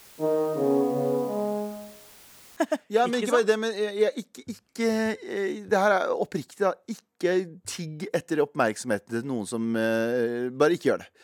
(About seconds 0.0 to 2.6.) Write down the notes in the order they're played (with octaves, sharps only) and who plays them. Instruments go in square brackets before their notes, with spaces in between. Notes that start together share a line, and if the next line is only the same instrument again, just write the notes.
[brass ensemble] D#3 [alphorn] D#4
[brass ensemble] C#3 [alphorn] B3
[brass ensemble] C#3
[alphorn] G#3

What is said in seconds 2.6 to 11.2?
Ja, men Ikke ikke bare det, men jeg, jeg, ikke, ikke eh, Det her er oppriktig, da. Ikke tigg etter oppmerksomheten til noen som uh, Bare ikke gjør det.